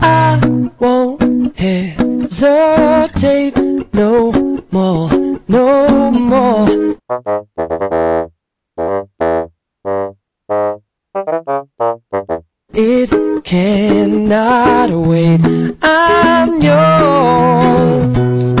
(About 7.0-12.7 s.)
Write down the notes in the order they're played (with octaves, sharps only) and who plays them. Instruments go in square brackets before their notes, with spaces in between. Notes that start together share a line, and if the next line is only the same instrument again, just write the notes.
[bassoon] B2
G#2
E2
E2
G2
E2
E2
G2
E2
G2
G#2
G3
D#3
E3
C#3
A#2
G2
E2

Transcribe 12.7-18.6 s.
It cannot wait. I'm yours.